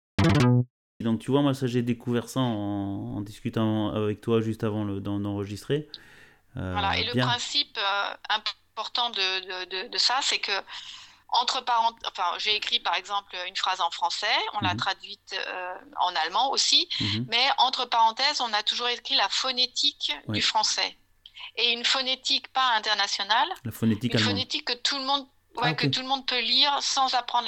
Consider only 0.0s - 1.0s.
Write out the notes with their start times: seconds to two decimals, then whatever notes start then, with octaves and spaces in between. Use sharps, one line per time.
0.19 G2
0.24 E3
0.29 G2
0.35 D3
0.40 B2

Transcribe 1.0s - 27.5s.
Donc tu vois, moi ça j'ai découvert ça en, en discutant avec toi juste avant d'enregistrer. Euh, Voilà. Et le principe euh, important de, de, de, de ça, c'est que entre parenthèses, enfin, j'ai écrit par exemple une phrase en français, on l'a Mhm. traduite euh, en allemand aussi, Mhm. mais entre parenthèses, on a toujours écrit la phonétique Oui. du français. Et une phonétique pas internationale, La phonétique Une allemande. phonétique que tout le monde, ouais, Ah, que tout le monde peut lire sans apprendre